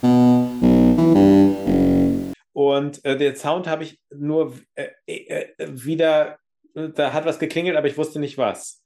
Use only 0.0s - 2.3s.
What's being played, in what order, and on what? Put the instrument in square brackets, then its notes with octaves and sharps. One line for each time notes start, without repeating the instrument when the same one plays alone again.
[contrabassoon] B2
B1
E3
G2
F#1